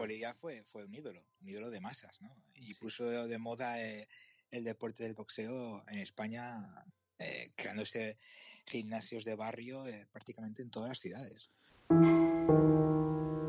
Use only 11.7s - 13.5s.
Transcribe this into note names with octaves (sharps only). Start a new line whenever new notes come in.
E3 E4
D#3 D#4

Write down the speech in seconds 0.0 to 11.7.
Polilla fue, fue un ídolo, un ídolo de masas, ¿no? Y sí. puso de, moda eh, el deporte del boxeo en España, eh, creándose gimnasios de barrio eh, prácticamente en todas las ciudades.